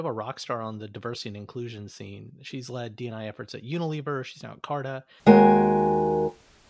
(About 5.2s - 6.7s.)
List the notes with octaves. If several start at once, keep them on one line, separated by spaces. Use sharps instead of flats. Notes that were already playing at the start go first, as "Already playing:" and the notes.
D#2 G#3 F#4 A#4 G5 G#5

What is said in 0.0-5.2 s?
a rock star on the diversity and inclusion scene. She's led D&I efforts at Unilever, she's now at Carta,